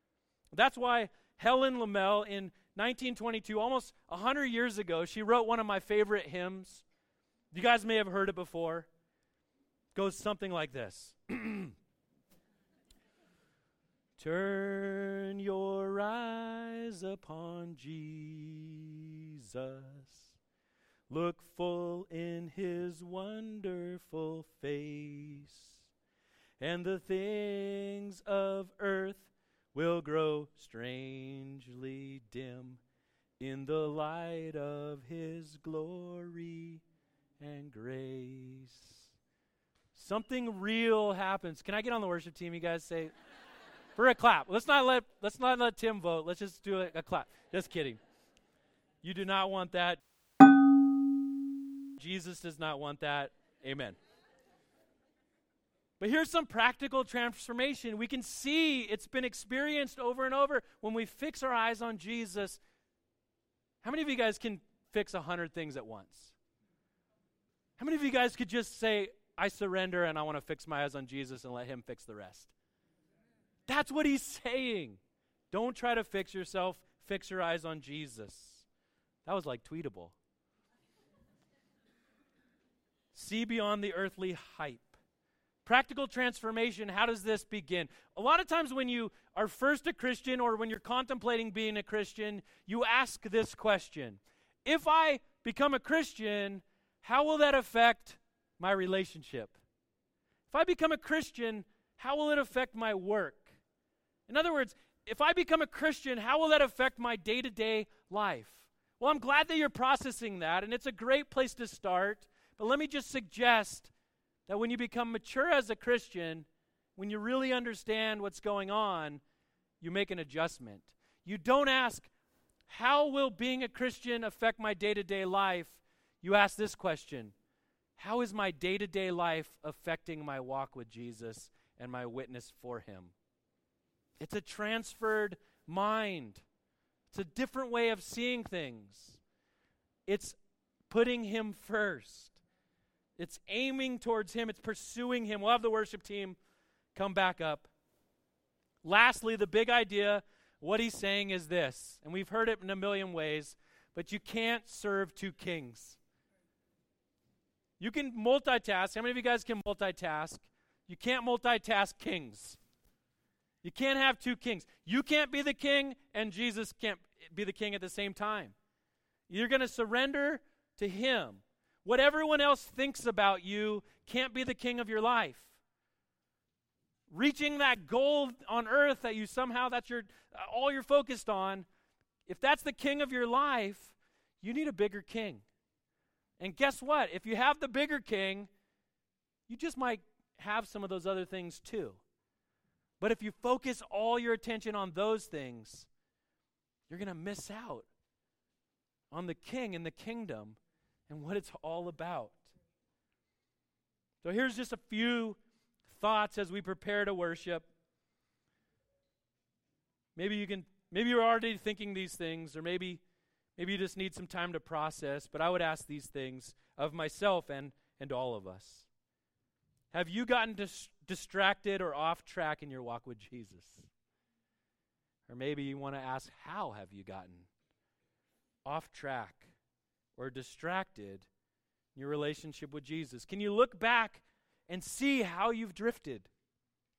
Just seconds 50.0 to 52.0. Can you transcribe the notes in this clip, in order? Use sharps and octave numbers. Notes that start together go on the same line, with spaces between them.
C#4 D#6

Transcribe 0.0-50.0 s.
That's why Helen Lemmel in 1922, almost 100 years ago, she wrote one of my favorite hymns. You guys may have heard it before. It goes something like this. Turn your eyes upon Jesus. Look full in his wonderful face, and the things of earth will grow strangely dim in the light of his glory and grace. Something real happens. Can I get on the worship team? You guys say for a clap. Let's not let let's not let Tim vote. Let's just do a, a clap. Just kidding. You do not want that.